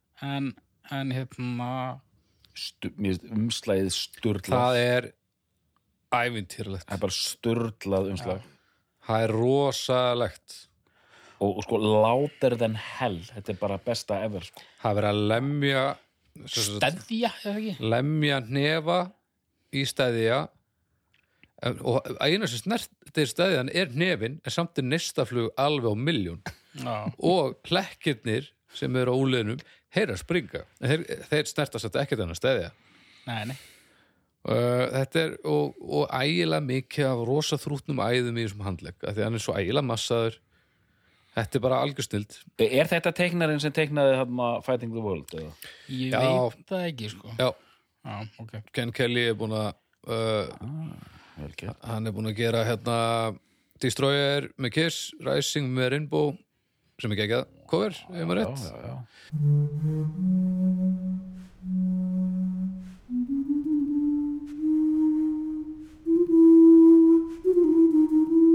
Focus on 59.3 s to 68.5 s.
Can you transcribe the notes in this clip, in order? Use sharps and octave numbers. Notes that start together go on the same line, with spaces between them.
D#3
D3
D#3
F#3
F#3
B3
C#4
D4
D#4
D4
C#4
D4
D#4
E4
F4
E4
F#4
F4
D#4
E4
D#4
D#4
E4